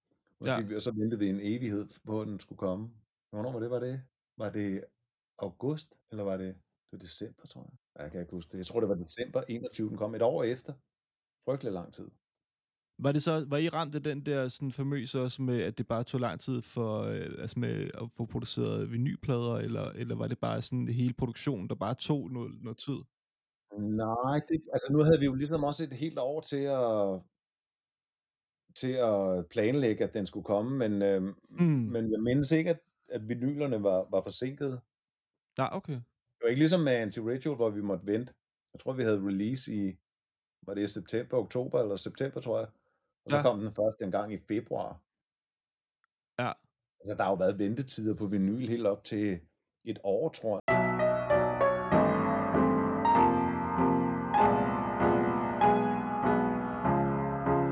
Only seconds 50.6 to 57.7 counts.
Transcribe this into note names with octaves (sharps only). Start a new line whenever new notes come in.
B1 B2 F#3 E5
D#5
B1 B2 F#3 D5
C#5
G#1 G2 E3 A3 C4 D#5
G#1 G2 E3 A3 C4
A#5
F2 C3 F3 A#3 A5
F2 C3 F3 A#3
G#5
C2 A#2 F3 G#3 B3 A5
C2 A#2 F3 G#3 B3
B1 B2 G#3 B3 G#5
B1 B2 G#3 B3
C#2 C#3 F3 G#3
C#2 C#3 F3 G#3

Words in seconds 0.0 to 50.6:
Og, Ja. vi, og så ventede vi en evighed på, at den skulle komme. Hvornår var det, var det? Var det august, eller var det, det var december, tror jeg? Ja, Jeg kan ikke huske det. Jeg tror, det var december 21, den kom et år efter. Frygtelig lang tid. Var det så, var I ramt af den der sådan famøse også med, at det bare tog lang tid for, øh, altså med at få produceret vinylplader, eller, eller var det bare sådan hele produktionen, der bare tog noget, noget tid? Nej, det, altså nu havde vi jo ligesom også et helt år til at til at planlægge, at den skulle komme, men, øh, Mm. men jeg mindes ikke, at, at vinylerne var, var forsinket. Nej, okay. Det var ikke ligesom med Anti-Ritual, hvor vi måtte vente. Jeg tror, vi havde release i, var det i september, oktober eller september, tror jeg. Og så ja. kom den først en gang i februar. Ja. Altså, der har jo været ventetider på vinyl helt op til et år, tror